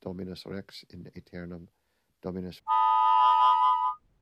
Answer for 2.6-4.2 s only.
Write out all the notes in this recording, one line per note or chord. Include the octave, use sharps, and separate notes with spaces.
A5 B5 D#6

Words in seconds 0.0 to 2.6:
Dominus Rex in aeternum, Dominus